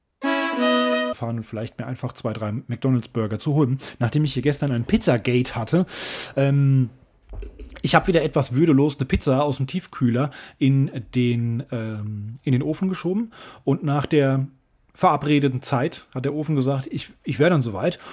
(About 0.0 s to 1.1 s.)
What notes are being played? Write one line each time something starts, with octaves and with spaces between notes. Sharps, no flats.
C#4 E4
B3 D#5